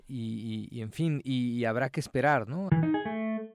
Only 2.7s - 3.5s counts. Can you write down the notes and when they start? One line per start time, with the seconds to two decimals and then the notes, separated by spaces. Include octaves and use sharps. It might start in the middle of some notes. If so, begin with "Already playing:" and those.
2.72 E3
2.83 D#4
2.94 G#4
3.05 A3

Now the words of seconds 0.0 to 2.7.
Y, y, en fin, y, y, habrá que esperar, ¿no?